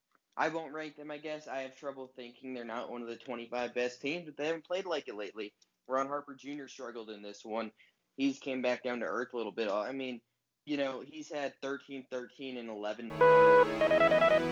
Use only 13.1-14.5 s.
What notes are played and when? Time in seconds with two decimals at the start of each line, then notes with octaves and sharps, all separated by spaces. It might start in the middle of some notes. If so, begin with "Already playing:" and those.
Already playing: D#3 A3 E4 G#4 C#5
13.21 B4
13.80 F#2 E3 B3 E4 B4 D#5
13.91 D#5
14.00 E5
14.11 D#5
14.21 E5
14.31 D#5